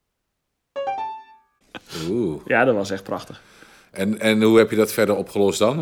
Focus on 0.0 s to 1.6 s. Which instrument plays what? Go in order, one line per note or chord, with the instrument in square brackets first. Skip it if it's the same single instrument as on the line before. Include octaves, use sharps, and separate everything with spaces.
[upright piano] C#5
G5
A5